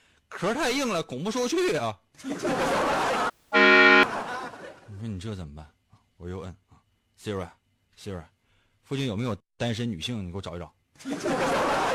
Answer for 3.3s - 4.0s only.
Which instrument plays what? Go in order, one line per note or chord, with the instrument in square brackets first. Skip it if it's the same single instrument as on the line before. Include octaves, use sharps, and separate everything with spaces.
[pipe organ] G#3 C#4 F#4 A#4